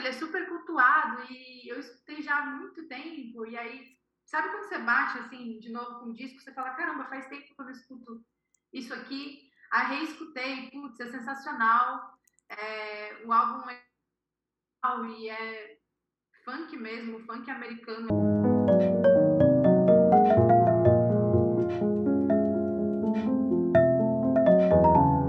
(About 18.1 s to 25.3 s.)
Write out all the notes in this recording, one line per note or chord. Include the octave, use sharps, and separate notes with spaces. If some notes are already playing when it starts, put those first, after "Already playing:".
Already playing: G#2 E3 D#5
G#3
B3
F#3 D5
A#3
C#5
D#3
C3 D5
F#3 D#5
A#3 D#5
G#3 F#5
E5
A#2
F5
F3
E5
A#2 D#5
G#3
A#2
F4
G#3
C#4
G#3 E5
F4
G#3
A3
C4
F3
C3 E5
A3
C4
E5
F#3 D#5
E2 D#5
A#5
C#3 A5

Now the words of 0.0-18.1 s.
ele é super cultuado e eu escutei já há muito tempo. E aí, sabe quando você bate assim de novo com um disco, você fala: caramba, faz tempo que eu não escuto isso aqui. Aí reescutei, putz, é sensacional. É, o álbum é e é funk mesmo, funk americano